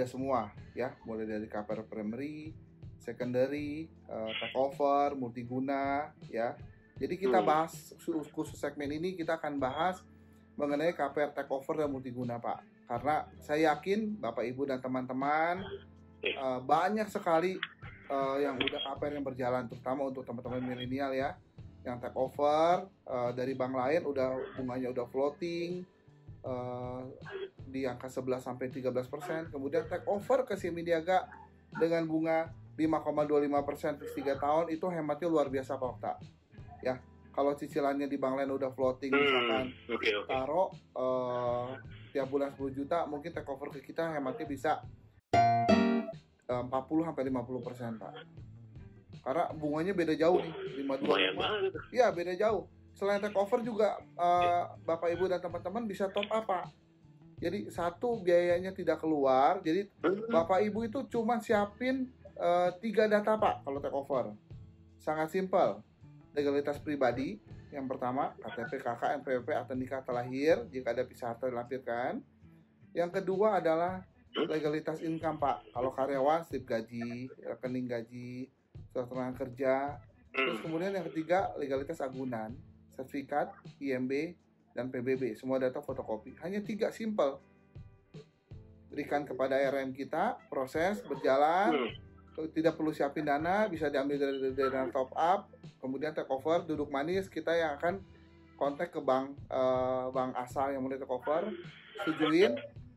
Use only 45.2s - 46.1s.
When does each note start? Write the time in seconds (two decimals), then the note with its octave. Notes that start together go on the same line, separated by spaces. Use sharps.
45.33 A#2 F5
45.68 G3 A#3 C#4 E5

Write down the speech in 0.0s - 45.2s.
ada semua ya, mulai dari KPR primary, secondary, eh, take over, multiguna ya. Jadi kita Hmm. bahas khusus khusus segmen ini kita akan bahas mengenai KPR take over dan multiguna Pak. Karena saya yakin Bapak Ibu dan teman-teman eh, banyak sekali eh, yang udah KPR yang berjalan terutama untuk teman-teman milenial ya yang take over eh, dari bank lain udah bunganya udah floating eh, di angka 11 sampai 13 persen kemudian take over ke Niaga dengan bunga 5,25 persen 3 tahun itu hematnya luar biasa Pak Okta ya kalau cicilannya di bank lain udah floating misalkan Oke oke. taruh eh, tiap bulan 10 juta mungkin take over ke kita hematnya bisa